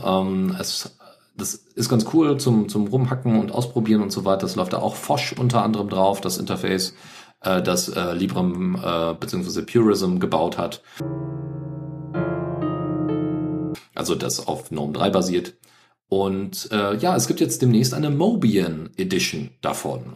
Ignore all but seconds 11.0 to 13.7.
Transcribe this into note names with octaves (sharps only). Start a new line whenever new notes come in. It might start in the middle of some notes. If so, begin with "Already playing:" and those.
Already playing: D#2 C#3 E3 E4
F2 C#3 E3 F4
D#4
A4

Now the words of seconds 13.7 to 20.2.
also das auf GNOME 3 basiert. Und äh, ja, es gibt jetzt demnächst eine Mobian Edition davon.